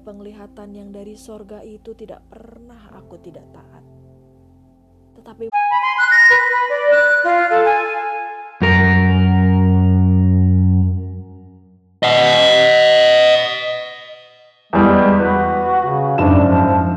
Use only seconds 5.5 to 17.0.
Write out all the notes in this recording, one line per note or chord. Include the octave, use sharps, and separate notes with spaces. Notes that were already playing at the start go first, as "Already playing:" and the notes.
G#5
B5
C6
F#6
A#6
B4
B5
D5
F#6
F4
A4
G#5
F#2 A#4
D#5 F#5
E2 G3 G#3
F#4 B4
C#3
F#1 G#2 D4 E7
F3